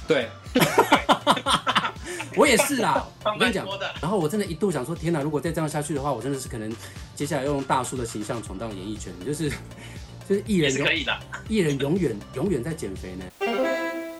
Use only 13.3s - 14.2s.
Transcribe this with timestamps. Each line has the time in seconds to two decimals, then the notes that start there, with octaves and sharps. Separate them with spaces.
13.41 G4
13.47 A#3
13.52 G3
13.58 C4
13.63 E4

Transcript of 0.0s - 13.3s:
对，我也是啦。我跟你讲然后我真的一度想说，天哪！如果再这样下去的话，我真的是可能接下来要用大叔的形象闯荡演艺圈，就是就是艺人是可以的，艺人永远 永远在减肥呢。